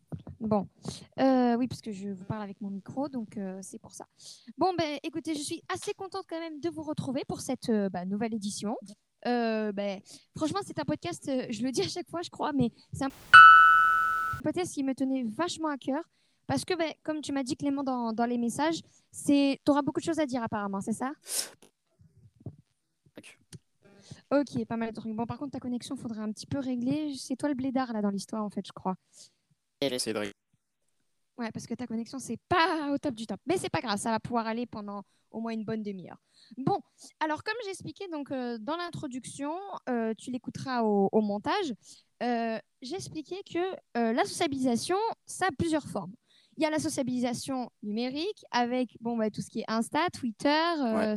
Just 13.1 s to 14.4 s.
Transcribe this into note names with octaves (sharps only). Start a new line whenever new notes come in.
E6 F#6